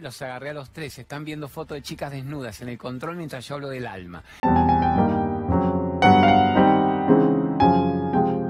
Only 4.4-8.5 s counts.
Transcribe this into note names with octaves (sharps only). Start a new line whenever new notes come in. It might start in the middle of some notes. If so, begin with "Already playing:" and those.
E2 B2 G3 C4 A5
G#5
G#5
G5
G2 D#3 G3 A#3 D#4
F2 C#3 F#3
G2 D3 F#3 B3 F#5
F5
F#5
D#3 G3 C4 D#4
C#3 E3 G#3 C4 D#4
F#2 C#3 F3 G#5
C3 F3 G#3 G5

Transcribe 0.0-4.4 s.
Los agarré a los tres. Están viendo fotos de chicas desnudas en el control mientras yo hablo del alma.